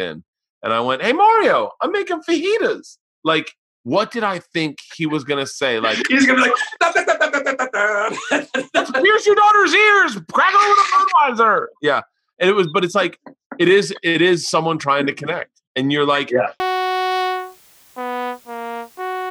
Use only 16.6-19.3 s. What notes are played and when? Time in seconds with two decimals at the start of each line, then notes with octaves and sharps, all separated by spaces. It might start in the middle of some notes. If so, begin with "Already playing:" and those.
Already playing: F#4
17.98 B3
18.47 A#3
18.99 F#4